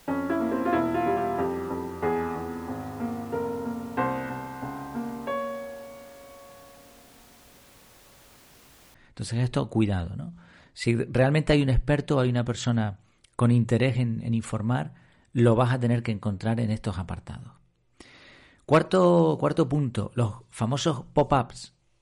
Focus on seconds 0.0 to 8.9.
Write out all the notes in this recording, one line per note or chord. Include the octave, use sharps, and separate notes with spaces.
F2 C#4
E4
A#3
C4
F4
E1 E4
F4
G3
G4
F2 G4
F2
E2 G#4
E2
G#1
A#3
F1 A#4
A#3
C2 C5
C2
C#2
A#3
C#5